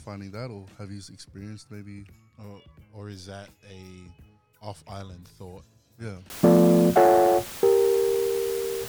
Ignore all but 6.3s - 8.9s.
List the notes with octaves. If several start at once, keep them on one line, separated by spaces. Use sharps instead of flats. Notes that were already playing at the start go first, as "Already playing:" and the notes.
F3 A3 B3 F4 A4 D5
F4 A4 C#5 E5 F#5 G#5
G4 A#4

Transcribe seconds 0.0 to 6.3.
finding that, or have you experienced maybe? Or, or is that a off island thought Yeah,